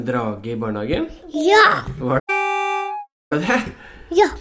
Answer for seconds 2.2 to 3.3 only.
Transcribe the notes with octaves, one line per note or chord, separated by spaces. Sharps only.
G4 G#5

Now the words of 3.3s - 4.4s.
det det? Ja.